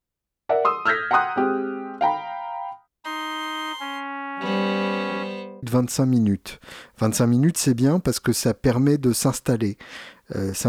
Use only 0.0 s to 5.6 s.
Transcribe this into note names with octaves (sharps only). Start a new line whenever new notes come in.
A#4 D5 E5 F#5
C6 D#6 E6
E6 F6 G6 G#6 A#6 B6
F#5 G5 A#5 C6 D#6 F#6
G#3 C4 G4
F5 G5 A#5 B5
D#4 C6
C#4
G3 B3 C5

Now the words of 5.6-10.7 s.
de 25 minutes. 25 minutes, c'est bien parce que ça permet de s'installer. 5